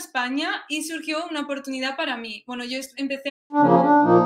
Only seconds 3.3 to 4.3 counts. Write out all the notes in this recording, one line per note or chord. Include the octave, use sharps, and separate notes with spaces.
D4
C#3 F3 A#3 C#4
C#4
D4
A#2 F3 A#3 D#4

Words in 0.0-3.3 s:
España y surgió una oportunidad para mí. Bueno, yo empecé